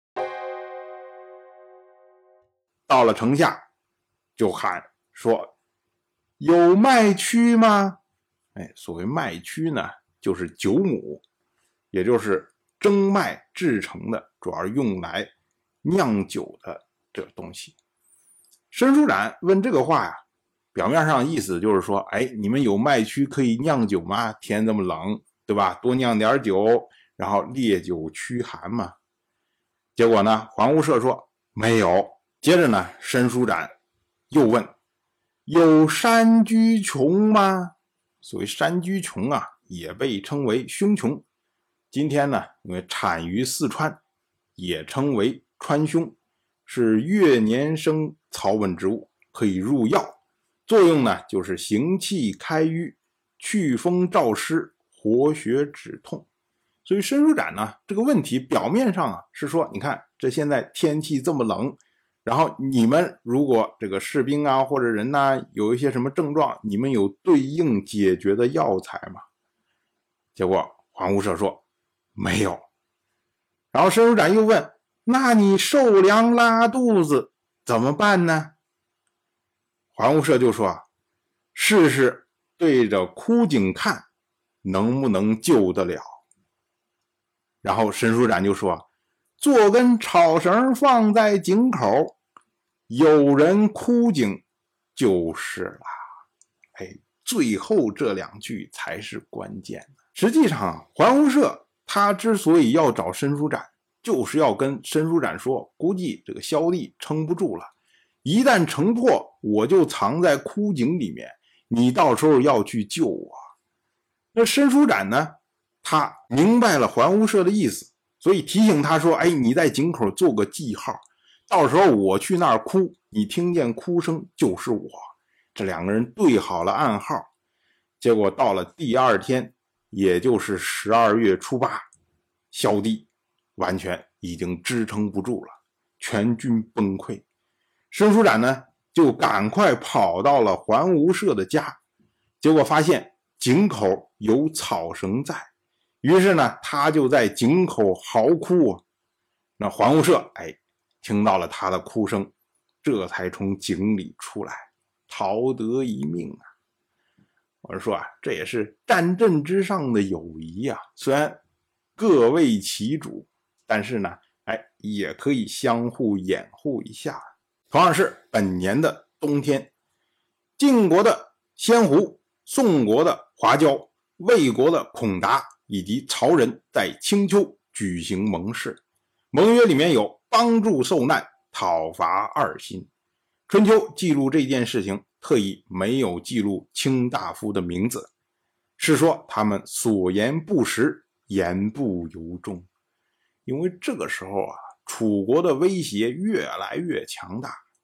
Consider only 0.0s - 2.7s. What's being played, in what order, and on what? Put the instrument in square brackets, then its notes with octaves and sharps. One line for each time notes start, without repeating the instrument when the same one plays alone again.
[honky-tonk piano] F#4 C5 D#5 G5 G#5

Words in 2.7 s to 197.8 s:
到了城下，就喊说：“有麦曲吗？”哎，所谓麦曲呢，就是酒母，也就是蒸麦制成的，主要用来酿酒的这东西。申叔展问这个话呀，表面上意思就是说：“哎，你们有麦曲可以酿酒吗？天这么冷，对吧？多酿点酒。”然后烈酒驱寒嘛，结果呢，黄无赦说没有。接着呢，申叔展又问：“有山居穷吗？”所谓山居穷啊，也被称为胸穷。今天呢，因为产于四川，也称为川芎，是月年生草本植物，可以入药，作用呢就是行气开瘀、祛风燥湿、活血止痛。所以申叔展呢，这个问题表面上啊是说，你看这现在天气这么冷，然后你们如果这个士兵啊或者人呐有一些什么症状，你们有对应解决的药材吗？结果黄无赦说没有。然后申叔展又问：那你受凉拉肚子怎么办呢？黄无赦就说：试试对着枯井看，能不能救得了。然后申书展就说：“做根草绳放在井口，有人枯井就是了。”哎，最后这两句才是关键实际上，桓无赦他之所以要找申书展，就是要跟申书展说：“估计这个萧帝撑不住了，一旦城破，我就藏在枯井里面，你到时候要去救我。”那申书展呢？他明白了桓无赦的意思，所以提醒他说：“哎，你在井口做个记号，到时候我去那儿哭，你听见哭声就是我。”这两个人对好了暗号，结果到了第二天，也就是十二月初八，萧帝完全已经支撑不住了，全军崩溃。申叔展呢，就赶快跑到了桓无赦的家，结果发现井口有草绳在。于是呢，他就在井口嚎哭啊。那黄无赦哎，听到了他的哭声，这才从井里出来，逃得一命啊。我是说啊，这也是战阵之上的友谊啊。虽然各为其主，但是呢，哎，也可以相互掩护一下。同样是本年的冬天，晋国的先胡、宋国的华椒、魏国的孔达。以及曹人在青丘举行盟誓，盟约里面有帮助受难、讨伐二心。春秋》记录这件事情，特意没有记录卿大夫的名字，是说他们所言不实，言不由衷。因为这个时候啊，楚国的威胁越来越强大，